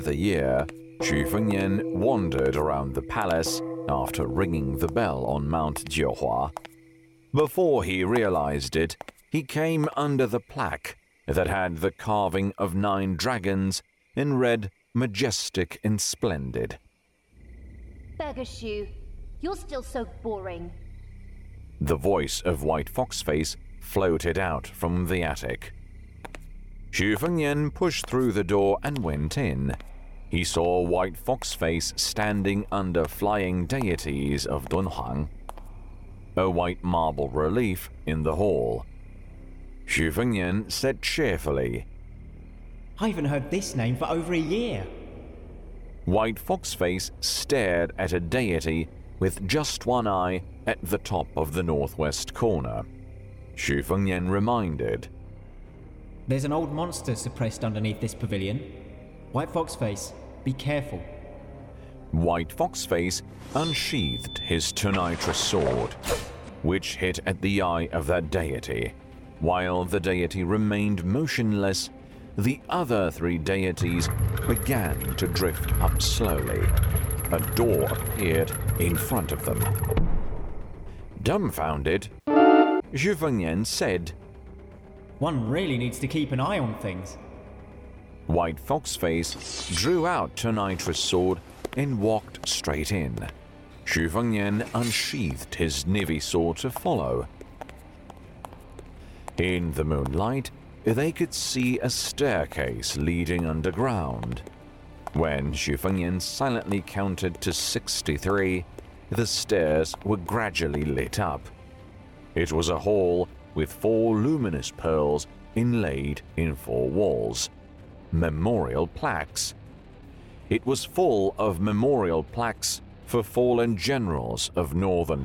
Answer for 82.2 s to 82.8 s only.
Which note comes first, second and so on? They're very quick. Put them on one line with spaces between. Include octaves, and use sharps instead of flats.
D4 A4 D#4 F5 F#4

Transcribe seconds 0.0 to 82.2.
of the year, Xu Fengnian wandered around the palace after ringing the bell on Mount Jiuhua. Before he realized it, he came under the plaque that had the carving of nine dragons in red, majestic and splendid. Beggar Shoe, you're still so boring. The voice of White Foxface floated out from the attic. Xu Fengnian pushed through the door and went in. He saw White Foxface standing under flying deities of Dunhuang, a white marble relief in the hall. Xu Fengnian said cheerfully, I haven't heard this name for over a year. White Foxface stared at a deity with just one eye at the top of the northwest corner. Xu Fengnian reminded, There's an old monster suppressed underneath this pavilion. White Foxface, be careful. White Foxface unsheathed his Tonitrus sword, which hit at the eye of that deity. While the deity remained motionless, the other three deities began to drift up slowly. A door appeared in front of them. Dumbfounded,